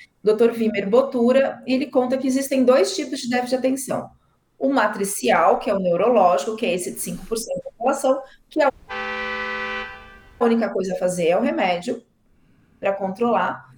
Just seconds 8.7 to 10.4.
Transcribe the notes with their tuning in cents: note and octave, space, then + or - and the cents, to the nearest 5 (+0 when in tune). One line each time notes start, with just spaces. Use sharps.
A3 -25 G4 +0 B4 +25